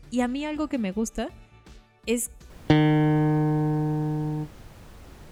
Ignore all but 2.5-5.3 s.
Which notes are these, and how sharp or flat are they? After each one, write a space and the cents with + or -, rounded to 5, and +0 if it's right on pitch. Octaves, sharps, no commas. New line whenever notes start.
D#3 -35